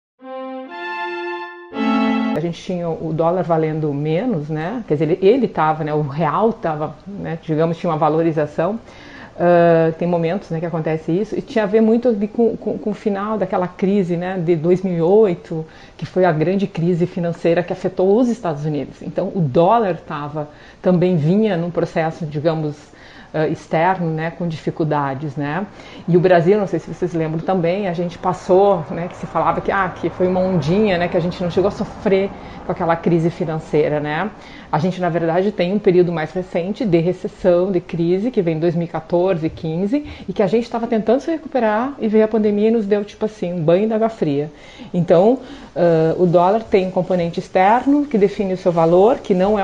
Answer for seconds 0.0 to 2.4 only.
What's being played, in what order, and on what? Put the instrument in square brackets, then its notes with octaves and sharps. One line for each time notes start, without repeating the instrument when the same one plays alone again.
[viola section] C4
F4 A5
[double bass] A3 C4 [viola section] C#4 A4 E5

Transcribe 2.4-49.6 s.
a gente tinha o dólar valendo menos, né? Quer dizer, ele estava, né? O real estava, né? Digamos, tinha uma valorização. Uh, tem momentos né, que acontece isso, e tinha a ver muito com, com, com, o final daquela crise né, de 2008, que foi a grande crise financeira que afetou os Estados Unidos. Então, o dólar estava também vinha num processo, digamos, uh, externo, né, com dificuldades, né. E o Brasil, não sei se vocês lembram também, a gente passou, né, que se falava que, ah, que foi uma ondinha, né, que a gente não chegou a sofrer com aquela crise financeira, né. A gente, na verdade, tem um período mais recente de recessão, de crise, que vem em 2014, 15, e que a gente estava tentando se recuperar e veio a pandemia e nos deu, tipo assim, um banho da água fria. Então, uh, o dólar tem um componente externo que define o seu valor, que não é